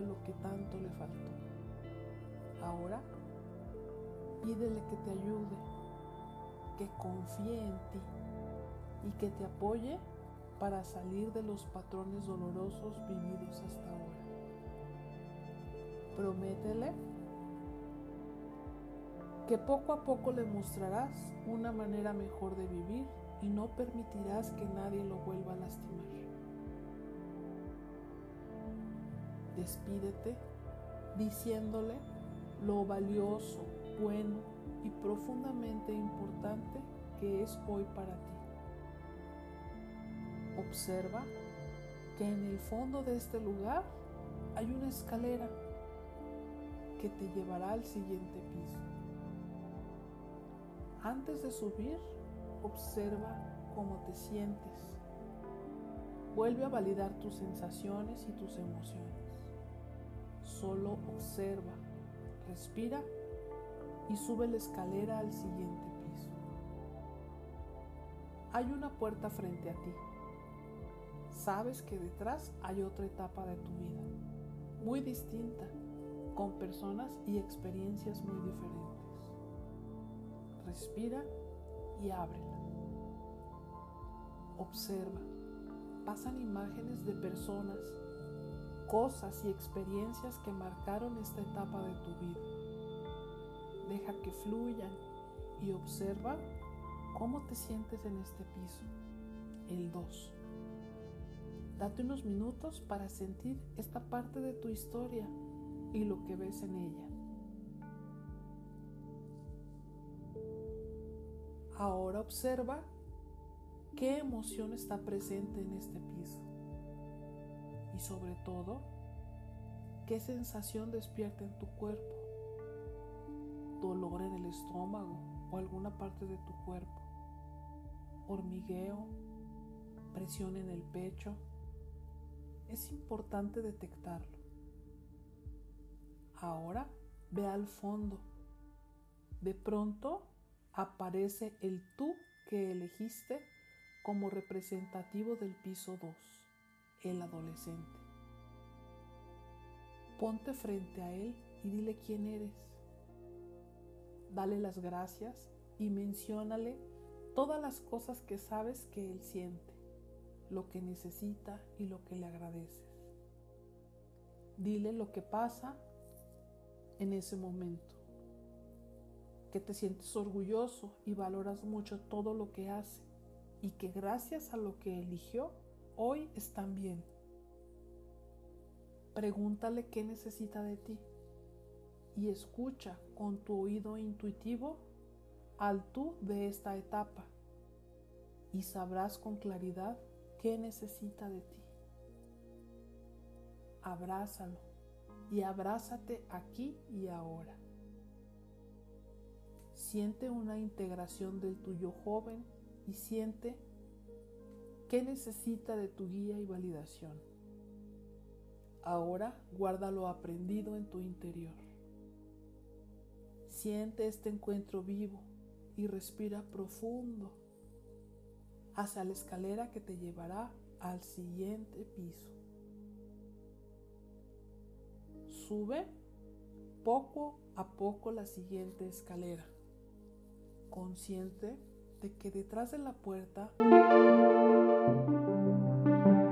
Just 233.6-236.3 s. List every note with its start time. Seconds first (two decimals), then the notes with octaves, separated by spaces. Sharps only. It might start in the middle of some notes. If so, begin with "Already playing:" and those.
Already playing: A#3 A4
233.71 F4
233.90 D5
234.10 A#3
234.30 A4
234.49 F4
234.69 D5
234.87 C3
235.08 D4
235.27 G3
235.46 C3
235.66 C3
235.86 D4
236.05 G3